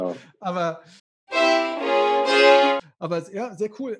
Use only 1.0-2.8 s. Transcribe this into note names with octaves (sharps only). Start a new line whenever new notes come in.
C4 E4 G4 C5 E5
A#3 C#4 F4 G#4
C#4 F4 G#4 C5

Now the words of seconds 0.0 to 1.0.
Ja, genau. Aber,